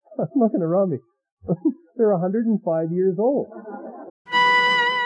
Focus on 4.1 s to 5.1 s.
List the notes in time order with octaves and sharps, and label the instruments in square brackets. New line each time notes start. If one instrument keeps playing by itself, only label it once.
[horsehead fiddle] B4 B5